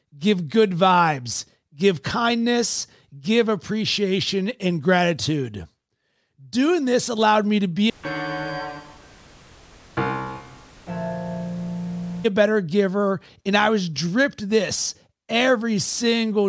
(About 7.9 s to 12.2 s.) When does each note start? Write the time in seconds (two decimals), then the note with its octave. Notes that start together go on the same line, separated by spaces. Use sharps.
8.05 D3 D#3 C#5 G6
9.97 C2
10.87 D2 A#2 F3 E5 A5 G#6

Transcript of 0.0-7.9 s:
give good vibes, give kindness, give appreciation and gratitude. Doing this allowed me to be